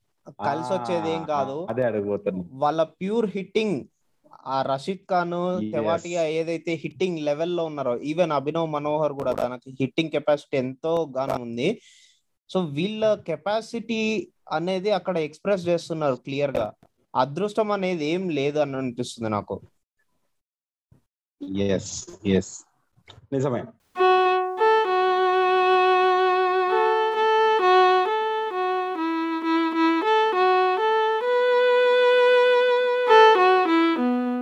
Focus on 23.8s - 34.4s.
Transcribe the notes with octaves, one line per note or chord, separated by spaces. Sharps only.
F#4
A4
F#4
A4
A4
F#4
A4
F#4
E4
E4
E4
A4
F#4
A4
B4
A4
F#4
E4
B3